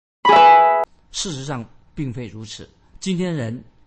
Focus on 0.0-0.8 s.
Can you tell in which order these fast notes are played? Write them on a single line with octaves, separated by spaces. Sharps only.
B5 G#4 E5 B4